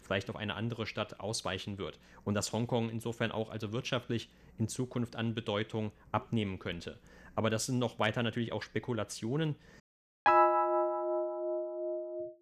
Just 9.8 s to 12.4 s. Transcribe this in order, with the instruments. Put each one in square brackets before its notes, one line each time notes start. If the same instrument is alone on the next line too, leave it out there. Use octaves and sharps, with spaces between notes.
[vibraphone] F4 D#5 [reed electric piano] G#5 B5 E6